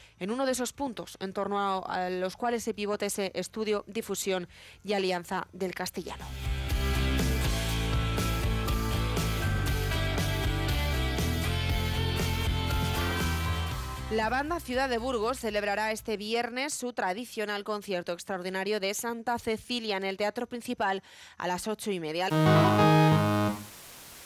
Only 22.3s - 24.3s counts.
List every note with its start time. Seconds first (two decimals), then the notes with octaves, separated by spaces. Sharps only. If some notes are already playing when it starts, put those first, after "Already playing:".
Already playing: D#3
22.46 G#2 F#4
22.55 E4
22.64 F#4
22.78 D#3 G#4
23.11 G#2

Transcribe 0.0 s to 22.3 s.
en uno de esos puntos en torno a, los cuales se pivote ese estudio, difusión y alianza del castellano. La banda Ciudad de Burgos celebrará este viernes su tradicional concierto extraordinario de Santa Cecilia en el Teatro Principal a las ocho y media.